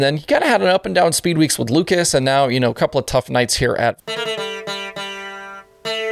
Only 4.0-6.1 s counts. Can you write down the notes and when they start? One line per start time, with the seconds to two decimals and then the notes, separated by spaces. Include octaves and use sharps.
4.08 A3
4.16 A#3
4.25 A3
4.37 G3
4.67 G3
4.96 G3
5.85 A3